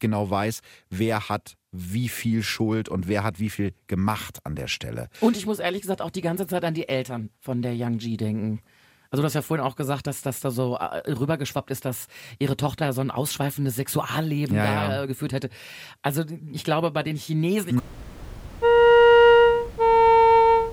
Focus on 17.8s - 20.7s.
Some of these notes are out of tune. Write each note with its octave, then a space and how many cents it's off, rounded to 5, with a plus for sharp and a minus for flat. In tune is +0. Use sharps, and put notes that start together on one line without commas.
A#4 +20
A#4 -40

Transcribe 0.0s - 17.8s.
genau weiß, wer hat wie viel Schuld und wer hat wie viel gemacht an der Stelle. Und ich muss ehrlich gesagt auch die ganze Zeit an die Eltern von der Young G denken. Also du hast ja vorhin auch gesagt, dass das da so äh, rübergeschwappt ist, dass ihre Tochter so ein ausschweifendes Sexualleben ja, da ja. Äh, geführt hätte. Also ich glaube, bei den Chinesen, ich mhm.